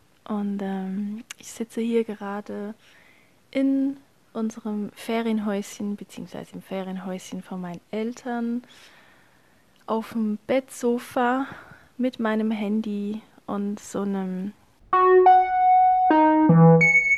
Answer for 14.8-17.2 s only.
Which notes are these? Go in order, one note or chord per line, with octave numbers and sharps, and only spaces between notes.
F#4
F#5
D#4
E3
C#7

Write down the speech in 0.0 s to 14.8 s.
und ähm, ich sitze hier gerade in unserem Ferienhäuschen beziehungsweise im Ferienhäuschen von meinen Eltern auf dem Bettsofa mit meinem Handy und so einem